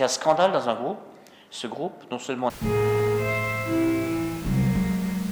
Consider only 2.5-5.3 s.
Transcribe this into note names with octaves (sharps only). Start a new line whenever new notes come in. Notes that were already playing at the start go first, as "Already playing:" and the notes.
A2 F3 A#3 G#4
C5 E5
C3 E4
E3
C2 F#3 G3 A#3
G#3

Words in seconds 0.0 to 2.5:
a scandale dans un groupe, ce groupe, non seulement